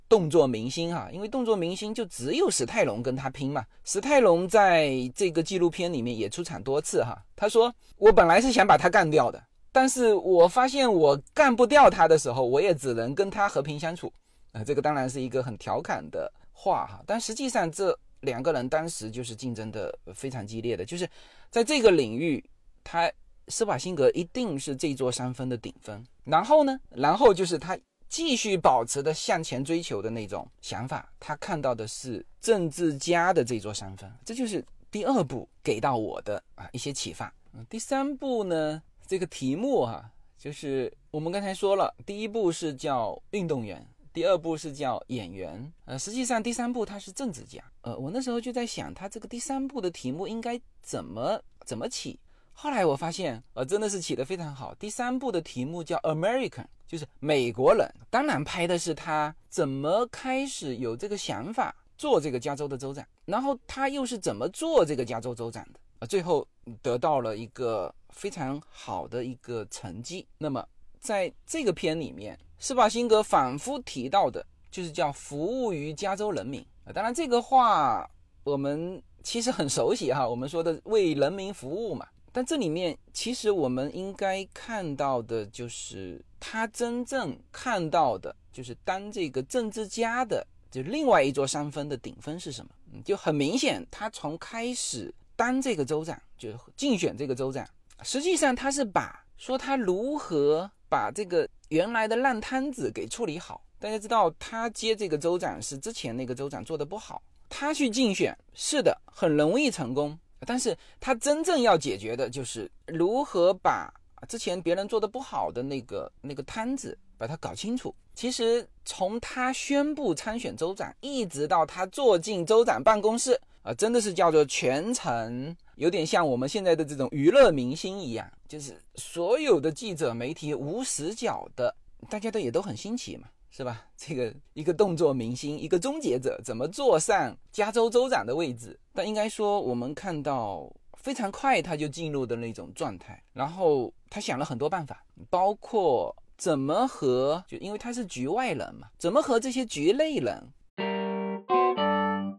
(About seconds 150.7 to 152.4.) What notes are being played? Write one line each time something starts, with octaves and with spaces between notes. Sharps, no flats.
G3 A#4
B3 F#4 C5
G2 A4 D5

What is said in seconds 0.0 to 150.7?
动作明星哈，因为动作明星就只有史泰龙跟他拼嘛。史泰龙在这个纪录片里面也出场多次哈。他说：“我本来是想把他干掉的，但是我发现我干不掉他的时候，我也只能跟他和平相处。”啊，这个当然是一个很调侃的话哈。但实际上这两个人当时就是竞争的非常激烈的，就是在这个领域，他施瓦辛格一定是这座山峰的顶峰。然后呢，然后就是他。继续保持的向前追求的那种想法，他看到的是政治家的这座山峰，这就是第二步给到我的啊一些启发。嗯，第三步呢，这个题目哈，就是我们刚才说了，第一步是叫运动员，第二步是叫演员，呃，实际上第三步他是政治家。呃，我那时候就在想，他这个第三步的题目应该怎么怎么起。后来我发现，呃，真的是起得非常好。第三部的题目叫 American，就是美国人。当然拍的是他怎么开始有这个想法做这个加州的州长，然后他又是怎么做这个加州州长的啊？最后得到了一个非常好的一个成绩。那么在这个片里面，施瓦辛格反复提到的就是叫服务于加州人民啊。当然这个话我们其实很熟悉哈，我们说的为人民服务嘛。但这里面其实我们应该看到的，就是他真正看到的，就是当这个政治家的，就另外一座山峰的顶峰是什么？嗯，就很明显，他从开始当这个州长，就是竞选这个州长，实际上他是把说他如何把这个原来的烂摊子给处理好，大家知道他接这个州长是之前那个州长做的不好，他去竞选是的，很容易成功，但是他真正要解决的就是如何把之前别人做的不好的那个那个摊子把它搞清楚。其实从他宣布参选州长，一直到他坐进州长办公室啊，真的是叫做全程有点像我们现在的这种娱乐明星一样，就是所有的记者媒体无死角的，大家都也都很新奇嘛。是吧？这个一个动作明星，一个终结者，怎么坐上加州州长的位置？但应该说，我们看到非常快他就进入的那种状态。然后他想了很多办法，包括怎么和就因为他是局外人嘛，怎么和这些局内人